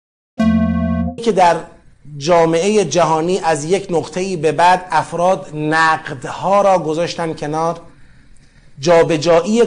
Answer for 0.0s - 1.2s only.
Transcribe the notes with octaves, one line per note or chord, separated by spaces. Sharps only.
E2 F3 A3 A#3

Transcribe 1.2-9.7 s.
که در جامعه جهانی از یک نقطه‌ای به بعد افراد نقدها را گذاشتن کنار. جابجایی